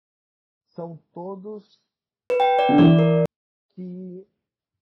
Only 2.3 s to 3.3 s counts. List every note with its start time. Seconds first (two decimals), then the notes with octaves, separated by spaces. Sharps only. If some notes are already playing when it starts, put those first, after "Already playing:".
Already playing: B4
2.40 G5
2.59 D5
2.69 D3
2.78 E3 D5
2.99 A#4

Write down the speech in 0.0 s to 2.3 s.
são todos